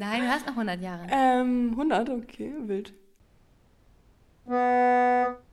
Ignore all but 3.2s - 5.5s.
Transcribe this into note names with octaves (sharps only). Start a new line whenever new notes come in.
B3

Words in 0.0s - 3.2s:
Nein, du hast noch 100 Jahre. Ähm, 100, okay, wild.